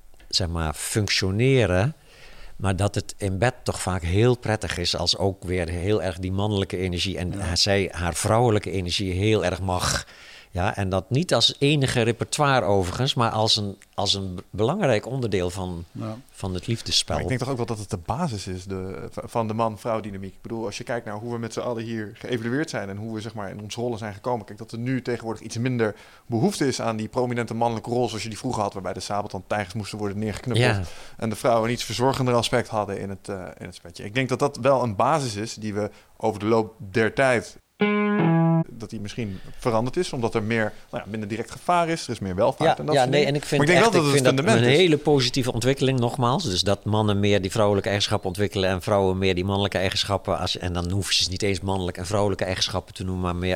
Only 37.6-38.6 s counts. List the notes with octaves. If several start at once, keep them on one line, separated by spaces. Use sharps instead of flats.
G#3
E3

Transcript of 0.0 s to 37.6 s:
zeg maar functioneren. Maar dat het in bed toch vaak heel prettig is als ook weer heel erg die mannelijke energie en zij haar vrouwelijke energie heel erg mag. Ja, en dat niet als enige repertoire overigens, maar als een, als een belangrijk onderdeel van, Ja. van het liefdespel. Maar ik denk toch ook wel dat het de basis is de, van de man-vrouw dynamiek. Ik bedoel, als je kijkt naar hoe we met z'n allen hier geëvalueerd zijn en hoe we zeg maar, in onze rollen zijn gekomen. Kijk, dat er nu tegenwoordig iets minder behoefte is aan die prominente mannelijke rol zoals je die vroeger had, waarbij de sabeltandtijgers moesten worden neergeknuppeld. Ja. En de vrouwen een iets verzorgender aspect hadden in het, eh, in het spetje. Ik denk dat dat wel een basis is die we over de loop der tijd,